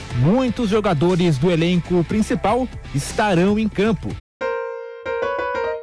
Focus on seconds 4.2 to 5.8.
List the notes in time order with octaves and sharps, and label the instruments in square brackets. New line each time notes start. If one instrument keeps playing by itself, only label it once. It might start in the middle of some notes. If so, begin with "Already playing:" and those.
[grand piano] A#4 C5
A#4 C5
B4 C#5
B4 C#5
A#4 C5
D#5